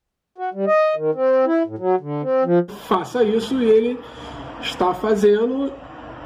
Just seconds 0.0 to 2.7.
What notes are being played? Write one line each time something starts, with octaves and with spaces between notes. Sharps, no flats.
F#4
G3
D#5
D#3
C4
E4
A2
F#3
D3
C4
F3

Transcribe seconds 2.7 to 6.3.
faça isso, e ele está fazendo,